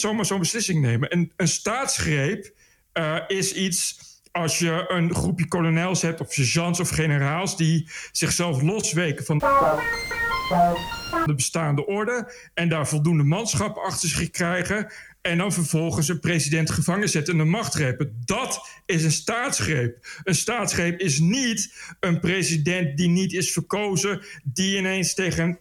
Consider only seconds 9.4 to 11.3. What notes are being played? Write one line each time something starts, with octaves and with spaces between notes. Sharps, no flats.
C#4
D#3
A#4
C7
A#4
C6
F3
A#5
F6
E4